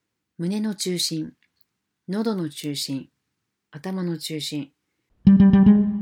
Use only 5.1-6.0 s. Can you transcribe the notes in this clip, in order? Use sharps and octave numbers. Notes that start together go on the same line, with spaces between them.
G3
G3
G3
G#3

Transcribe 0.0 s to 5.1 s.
胸の中心、喉の中心、頭の中心、